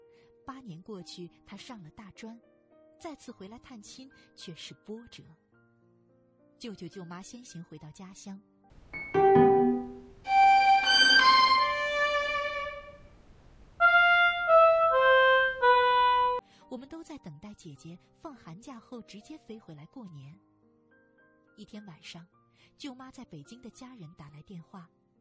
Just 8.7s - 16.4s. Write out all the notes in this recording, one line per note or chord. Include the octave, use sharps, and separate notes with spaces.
C#7
G4
B3
G5
G6
C6
D5
F5
E5
C5
B4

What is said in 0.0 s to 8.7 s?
八年过去，她上了大专，再次回来探亲却是波折。舅舅舅妈先行回到家乡，